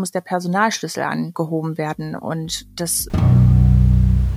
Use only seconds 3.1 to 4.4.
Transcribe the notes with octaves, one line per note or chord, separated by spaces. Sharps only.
B1 F#2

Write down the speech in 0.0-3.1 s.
muss der Personalschlüssel angehoben werden. Und das